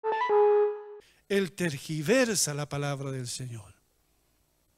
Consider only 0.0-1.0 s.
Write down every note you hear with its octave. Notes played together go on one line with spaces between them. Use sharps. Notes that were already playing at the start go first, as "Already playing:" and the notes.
A4
A5
B5
G#4